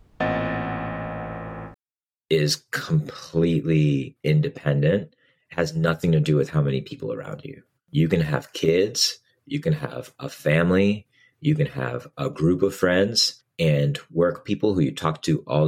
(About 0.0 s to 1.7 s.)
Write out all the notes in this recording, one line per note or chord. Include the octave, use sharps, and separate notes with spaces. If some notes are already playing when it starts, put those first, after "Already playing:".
A1 A#2 C4 D#5 F#5 A6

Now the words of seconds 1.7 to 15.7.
is completely independent, has nothing to do with how many people around you. You can have kids, you can have a family, you can have a group of friends and work people who you talk to all